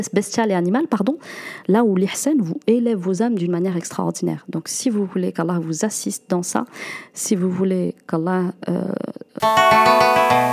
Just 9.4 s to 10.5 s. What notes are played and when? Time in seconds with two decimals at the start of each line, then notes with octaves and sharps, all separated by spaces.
9.42 A3
9.57 F#4
9.71 A3
9.86 B3
10.00 B3
10.16 E4
10.30 B2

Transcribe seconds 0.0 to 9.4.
bestial et animal, pardon, là où l'Ihsan vous élève vos âmes d'une manière extraordinaire. Donc si vous voulez qu'Allah vous assiste dans ça, si vous voulez qu'Allah euh,